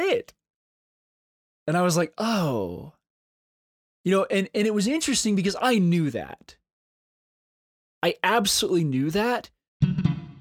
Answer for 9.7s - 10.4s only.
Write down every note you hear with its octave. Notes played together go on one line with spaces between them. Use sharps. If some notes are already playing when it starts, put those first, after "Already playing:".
D3 F#3
F#3
C#3 E3